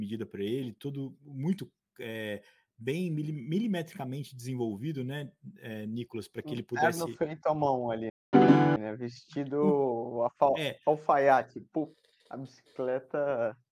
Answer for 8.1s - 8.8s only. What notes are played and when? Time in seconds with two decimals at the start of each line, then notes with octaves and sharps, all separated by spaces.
8.33 D3 G3 B3 F#4
8.42 E3
8.48 D3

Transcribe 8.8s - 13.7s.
né? Vestido a é. alfaiate, Pô, a bicicleta.